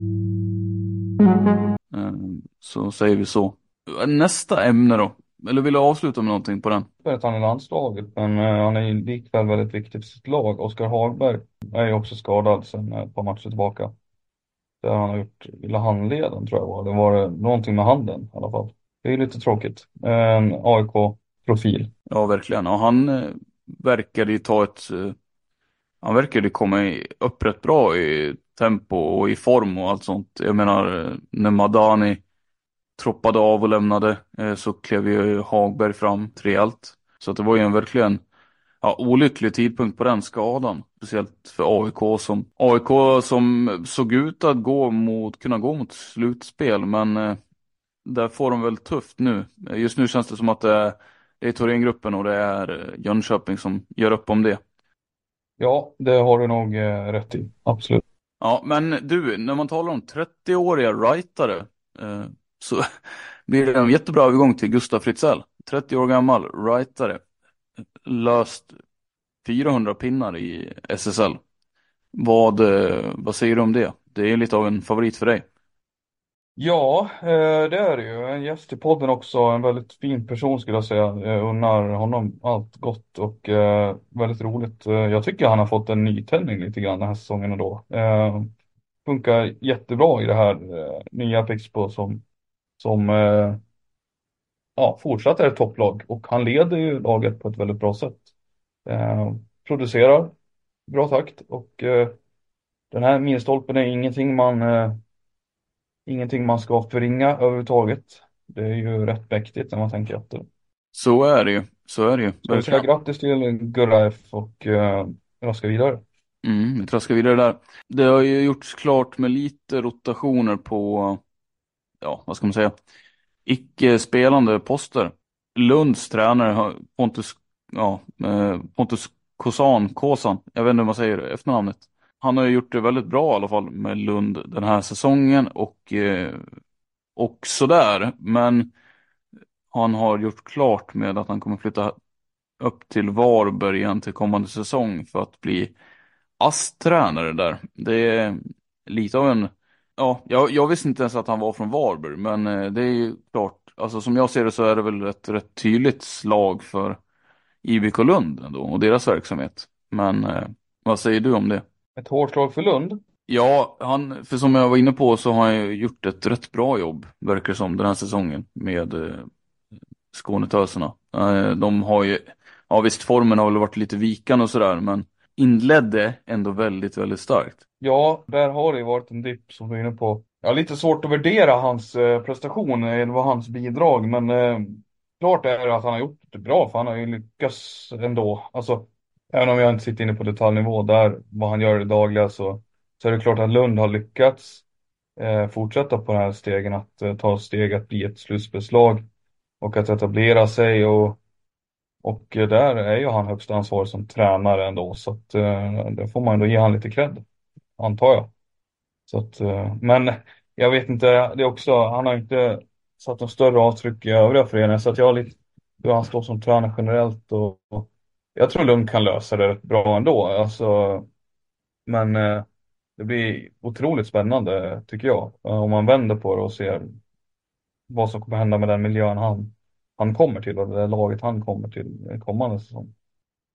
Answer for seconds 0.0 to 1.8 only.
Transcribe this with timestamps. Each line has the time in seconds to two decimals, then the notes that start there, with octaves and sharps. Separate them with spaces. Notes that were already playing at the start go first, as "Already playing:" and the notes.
Already playing: G#2 F#3 E4
1.19 G#3
1.26 F#3
1.46 G#3